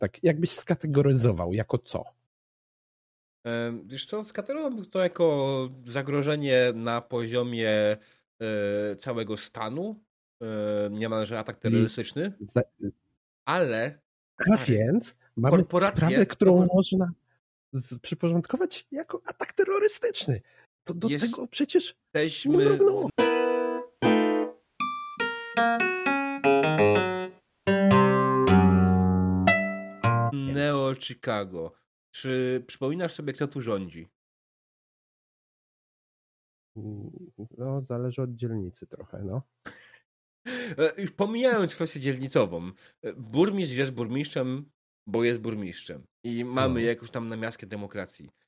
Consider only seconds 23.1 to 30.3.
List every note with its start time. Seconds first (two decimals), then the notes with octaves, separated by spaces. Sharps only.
23.18 B3 E4 A#4 B4 F#5
24.02 A3 D#4 F4 B4 G5
24.80 D6
25.20 A#4
25.57 A#3
25.80 F#4
26.06 C#4
26.44 C#3
26.63 D#3
26.78 G#2
26.96 F#3
27.67 G3
27.91 C3
28.47 F#2
29.47 E5
30.04 A#2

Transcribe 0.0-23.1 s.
Tak jakbyś skategoryzował, jako co? Em, Wiesz co, skaterowałbym to jako zagrożenie na poziomie e, całego stanu, e, niemalże atak terrorystyczny, Za, ale a więc mamy sprawę, którą można przyporządkować jako atak terrorystyczny. To do Jest- tego przecież jesteśmy mrugnął w.